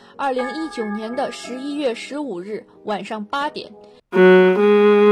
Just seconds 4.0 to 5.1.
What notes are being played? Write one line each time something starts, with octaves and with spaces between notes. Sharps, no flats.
F#3
G#3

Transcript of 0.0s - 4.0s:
二零一九年的十一月十五日晚上八点，